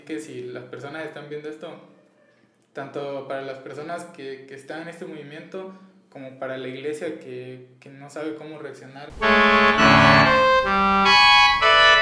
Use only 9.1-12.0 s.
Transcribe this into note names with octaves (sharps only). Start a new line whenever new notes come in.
G#3 A3 C#5
E2 A2 D3 C#4 E5 F#6
C5
G3
G#5 B5 C#6
A4 B4 D5 E5 B5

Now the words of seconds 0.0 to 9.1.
que si las personas están viendo esto, tanto para las personas que, que están en este movimiento, como para la iglesia que, que no sabe cómo reaccionar